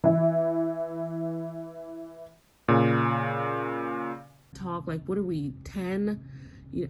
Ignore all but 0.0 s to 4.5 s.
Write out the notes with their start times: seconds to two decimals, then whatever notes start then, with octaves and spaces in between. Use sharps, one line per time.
0.04 E3 E4
2.68 A#2 C#3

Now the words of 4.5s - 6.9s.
talk. Like, what are we, 10?